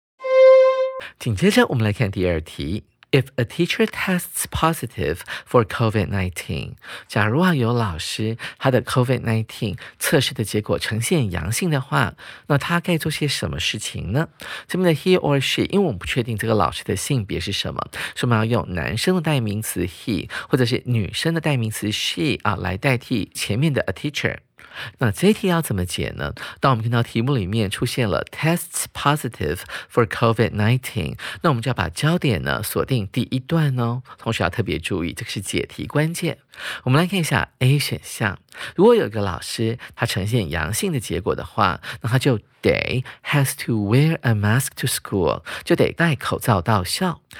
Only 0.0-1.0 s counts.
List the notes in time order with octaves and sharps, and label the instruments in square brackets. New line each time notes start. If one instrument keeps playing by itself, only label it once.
[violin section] C5